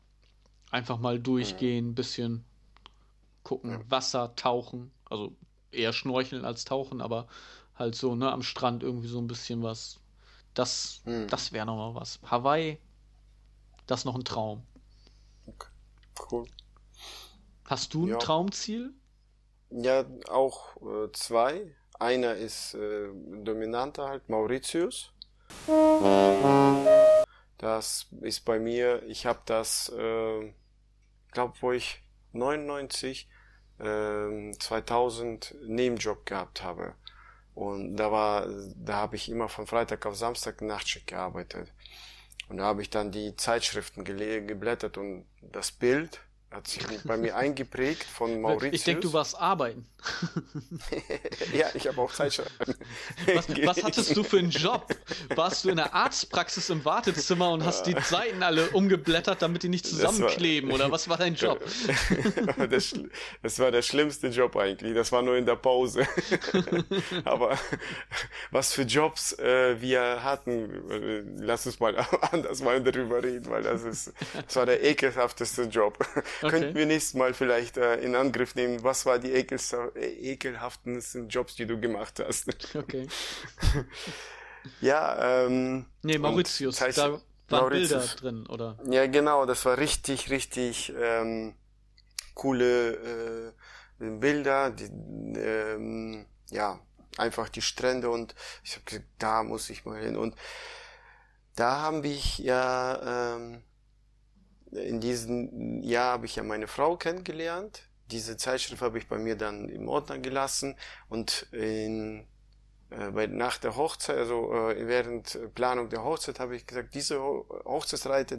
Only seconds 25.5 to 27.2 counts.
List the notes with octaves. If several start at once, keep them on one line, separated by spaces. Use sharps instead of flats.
D#4
G2
C#3
D#5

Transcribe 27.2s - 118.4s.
Das ist bei mir, ich habe das, äh, glaube wo ich 99, äh, 2000 Nebenjob gehabt habe. Und da war, da habe ich immer von Freitag auf Samstag Nachtschicht gearbeitet. Und da habe ich dann die Zeitschriften geblättert und das Bild hat sich bei mir eingeprägt von Mauritius. Ich denke, du warst arbeiten. ja, ich habe auch Zeit was, was hattest du für einen Job? Warst du in der Arztpraxis im Wartezimmer und hast die Seiten alle umgeblättert, damit die nicht zusammenkleben? War, oder was war dein Job? das, das, war der schlimmste Job eigentlich. Das war nur in der Pause. Aber was für Jobs äh, wir hatten, äh, lass uns mal anders mal darüber reden, weil das ist, das war der ekelhafteste Job. Okay. Könnten wir nächstes Mal vielleicht äh, in Angriff nehmen, was war die ekelhaftesten Jobs, die du gemacht hast. Okay. ja, ähm. Nee, Mauritius, da waren Mauritius. Bilder drin, oder? Ja, genau, das war richtig, richtig ähm, coole äh, Bilder, die, ähm, ja, einfach die Strände und ich habe gesagt, da muss ich mal hin. Und da haben wir ja, ähm, in diesem Jahr habe ich ja meine Frau kennengelernt. Diese Zeitschrift habe ich bei mir dann im Ordner gelassen und in äh, nach der Hochzeit, also äh, während Planung der Hochzeit, habe ich gesagt, diese Hochzeitsreite